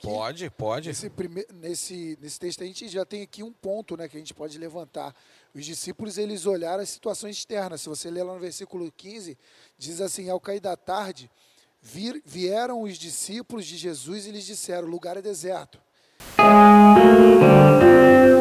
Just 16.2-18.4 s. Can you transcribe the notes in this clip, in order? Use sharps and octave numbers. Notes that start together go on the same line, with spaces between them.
G#3 G#4 C#5 D#5 E5
A3 A#3 F#4
D3 G3 C5
G2 C4 F4 D5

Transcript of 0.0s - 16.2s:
Pode, pode. Nesse, prime... nesse, nesse texto a gente já tem aqui um ponto né, que a gente pode levantar. Os discípulos eles olharam as situações externas. Se você ler lá no versículo 15, diz assim: Ao cair da tarde, vir, vieram os discípulos de Jesus e lhes disseram: O lugar é deserto.